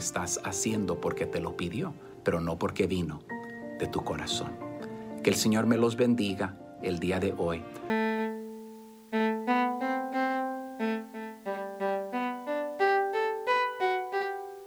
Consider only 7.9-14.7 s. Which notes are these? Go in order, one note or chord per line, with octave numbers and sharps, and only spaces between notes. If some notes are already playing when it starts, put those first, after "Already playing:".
Already playing: A3
A3
B3
C4
C4
A3
A3
G3
G3
B3
D4
G4
A4
B4
F#4
G4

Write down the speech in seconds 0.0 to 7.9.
estás haciendo porque te lo pidió, pero no porque vino de tu corazón. Que el Señor me los bendiga el día de hoy.